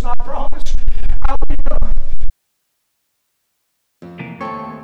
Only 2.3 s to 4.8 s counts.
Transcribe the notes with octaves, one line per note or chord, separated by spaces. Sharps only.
F2
C3 E3 A#3
D#2 A3 C4 A4 C#5